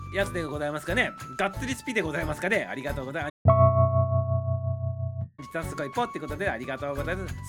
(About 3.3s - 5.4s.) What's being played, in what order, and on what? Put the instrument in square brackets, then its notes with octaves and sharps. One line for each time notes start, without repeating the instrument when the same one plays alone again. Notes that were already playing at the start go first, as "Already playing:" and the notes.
[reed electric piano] F#2 B2 E5 C#6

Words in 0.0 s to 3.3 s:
やつでございますかね？がっつりスピでございますかね？ありがとうございます。